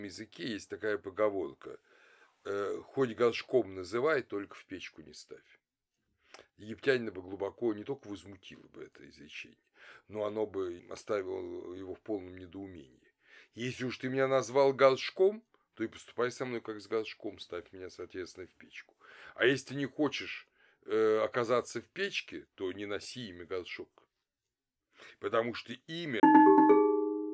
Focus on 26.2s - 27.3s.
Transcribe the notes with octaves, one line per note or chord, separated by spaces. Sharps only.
D#4
D#4
G4
D#4
G#4